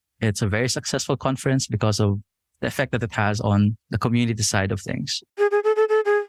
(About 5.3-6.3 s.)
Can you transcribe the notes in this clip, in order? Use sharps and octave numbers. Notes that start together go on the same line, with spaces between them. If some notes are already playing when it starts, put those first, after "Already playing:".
G#4
G#4
A4
A4
A4
G#4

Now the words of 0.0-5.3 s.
it's a very successful conference because of the effect that it has on the community side of things.